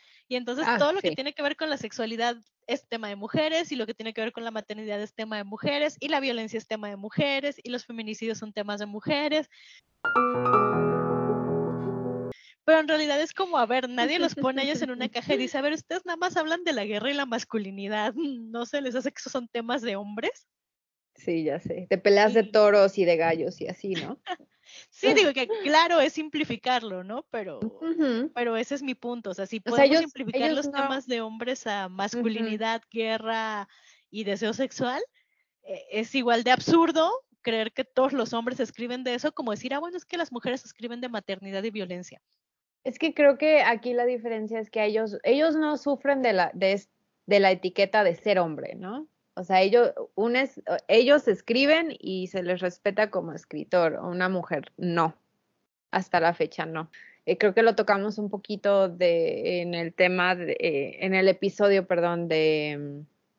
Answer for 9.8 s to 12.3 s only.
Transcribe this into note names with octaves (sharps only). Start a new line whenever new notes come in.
F6
B3 D6 E6
B2
D#6
G#3 D6 E6
E2
B3
B2
G#3
E2
B2
G3
B3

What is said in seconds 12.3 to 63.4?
Pero en realidad es como, a ver, nadie los pone a ellos en una caja y dice, a ver, ustedes nada más hablan de la guerra y la masculinidad, ¿no se les hace que esos son temas de hombres? Sí, ya sé, de peleas de toros y de gallos y así, ¿no? sí, digo que claro es simplificarlo, ¿no? Pero, uh -huh. pero ese es mi punto. O sea, si podemos o sea, ellos, simplificar ellos los no... temas de hombres a masculinidad, uh -huh. guerra y deseo sexual, eh, es igual de absurdo creer que todos los hombres escriben de eso como decir, ah, bueno, es que las mujeres escriben de maternidad y violencia. Es que creo que aquí la diferencia es que ellos, ellos no sufren de la, de, de la etiqueta de ser hombre, ¿no? O sea, ellos, un es, ellos escriben y se les respeta como escritor, una mujer no, hasta la fecha no. Eh, creo que lo tocamos un poquito de, en el tema, de, eh, en el episodio, perdón, de,